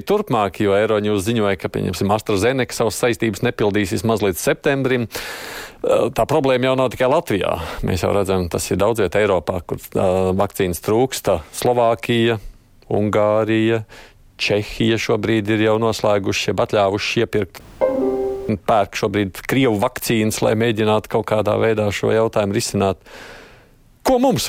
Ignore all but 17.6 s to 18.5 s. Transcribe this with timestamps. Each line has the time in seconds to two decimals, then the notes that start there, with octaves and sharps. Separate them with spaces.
17.81 C5
17.88 C#4
17.94 C4
18.01 G4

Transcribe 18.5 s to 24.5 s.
un pērk šobrīd Krievu vakcīnas, lai mēģinātu kaut kādā veidā šo jautājumu risināt. Ko mums